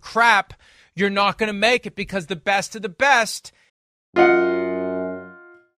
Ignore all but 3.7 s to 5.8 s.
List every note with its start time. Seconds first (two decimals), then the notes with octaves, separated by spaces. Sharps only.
4.16 F#2 F4 D#5 F#5